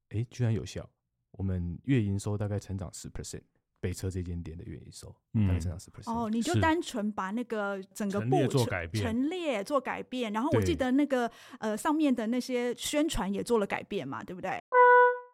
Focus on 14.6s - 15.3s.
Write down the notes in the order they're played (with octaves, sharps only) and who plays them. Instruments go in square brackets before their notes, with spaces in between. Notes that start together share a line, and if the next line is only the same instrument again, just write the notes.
[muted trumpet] B4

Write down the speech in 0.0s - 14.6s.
哎，居然有效！我们月营收大概成长十 percent，北车这间店的月营收 大概成长十 percent。哦，你就单纯把那个整个布做改变，陈列做改变，然后我记得那个呃上面的那些宣传也做了改变嘛，对不对？